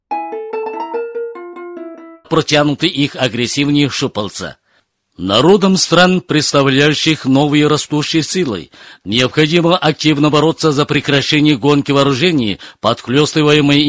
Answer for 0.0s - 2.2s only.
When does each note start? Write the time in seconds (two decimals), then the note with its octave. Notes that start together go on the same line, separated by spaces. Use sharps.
0.11 E4 G#5
0.32 A4
0.53 A4 A5
0.66 A5
0.73 E4
0.80 A#5
0.93 A#4 A5
1.15 A#4
1.35 F4
1.56 F4
1.77 E4
1.98 E4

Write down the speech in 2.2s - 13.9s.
протянуты их агрессивные щупальца. Народам стран, представляющих новые растущие силы, необходимо активно бороться за прекращение гонки вооружений, подхлестываемой